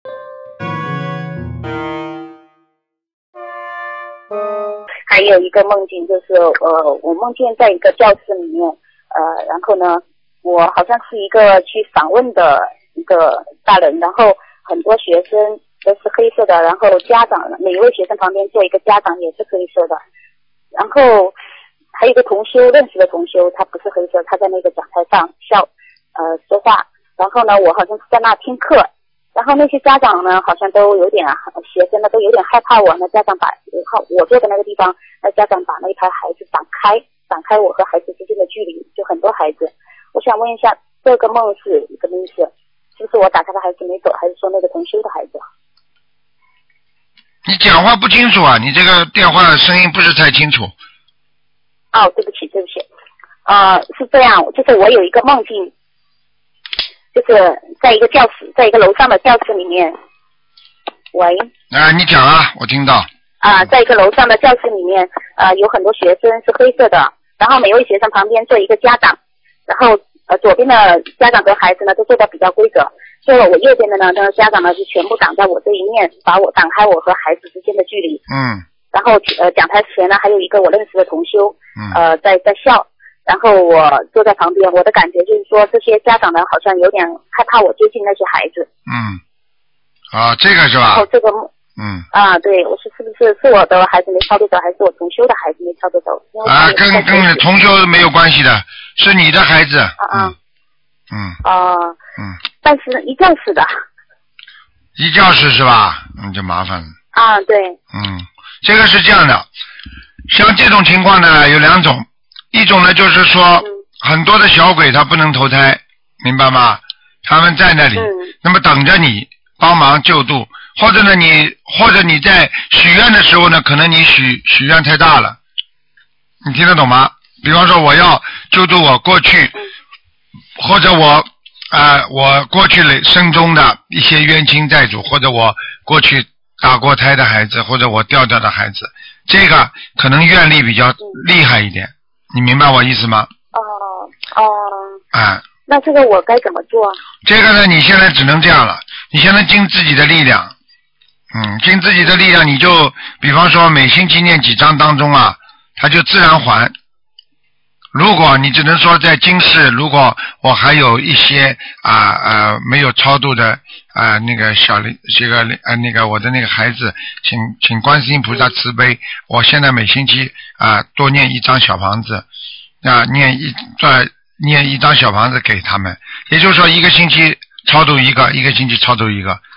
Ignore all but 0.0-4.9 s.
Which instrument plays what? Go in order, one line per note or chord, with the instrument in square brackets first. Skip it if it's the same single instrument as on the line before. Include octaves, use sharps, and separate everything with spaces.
[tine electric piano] C5 D5
[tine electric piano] A2 D#3 F3 [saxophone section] B3 B4 C#5
[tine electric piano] C#3 E3
E2 A#2
[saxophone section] D#3 [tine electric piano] E4
[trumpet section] F4 D5
[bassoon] G#3 [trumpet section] A3 D#6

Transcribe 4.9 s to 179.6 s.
还有一个梦境，就是呃，我梦见在一个教室里面，呃，然后呢，我好像是一个去访问的一个大人，然后很多学生都是黑色的，然后家长每一位学生旁边坐一个家长也是黑色的，然后还有一个同修认识的同修，他不是黑色，他在那个讲台上笑呃说话，然后呢，我好像是在那听课，然后那些家长呢，好像都有点学生呢都有点害怕我，那家长把我我坐的那个地方，那家长把那一排孩子挡开，挡开我和孩子之间的距离，就很多孩子。我想问一下，这个梦是什么意思？是不是我打开的孩子没走，还是说那个同修的孩子？你讲话不清楚啊，你这个电话声音不是太清楚，哦，对不起，对不起，呃，是这样，就是我有一个梦境，就是在一个教室，在一个楼上的教室里面，喂，啊，你讲啊，我听到，啊、在一个楼上的教室里面，呃，有很多学生是黑色的，然后每位学生旁边坐一个家长，然后呃左边的家长跟孩子呢都坐的比较规则，坐了我右边的呢，那个家长呢就全部挡在我这一面，把我挡开我和孩子之间的距离，嗯。然后呃讲台前呢还有一个我认识的同修，嗯，呃在在笑，然后我坐在旁边，我的感觉就是说这些家长呢好像有点害怕我接近那些孩子，嗯，啊，这个是吧然后？这个嗯，啊，对我是是不是是我的孩子没操作走，还是我同修的孩子没操作走？啊，跟跟同修没有关系的，是你的孩子，啊嗯，嗯哦、嗯，但是一教室的。一教室是吧？那就麻烦了。啊，对，嗯，这个是这样的，像这种情况呢有两种，一种呢就是说嗯很多的小鬼他不能投胎，明白吗？他们在那里，嗯那么等着你帮忙救度，或者呢你或者你在许愿的时候呢，可能你许许愿太大了，你听得懂吗？比方说我要救度我过去，嗯或者我啊、呃我过去累生中的一些冤亲债主，或者我过去打过胎的孩子，或者我掉掉的孩子，这个可能愿力比较厉害一点，你明白我意思吗？哦哦，哎、那这个我该怎么做？这个呢，你现在只能这样了，你现在尽自己的力量，嗯，尽自己的力量，你就比方说每星期念几章当中啊，它就自然还。如果你只能说在今世，如果我还有一些啊啊没有超度的啊那个小灵这个呃那个我的那个孩子，请请观世音菩萨慈悲，我现在每星期啊多念一张小房子，啊念一再念一张小房子给他们，也就是说一个星期超度一个，一个星期超度一个，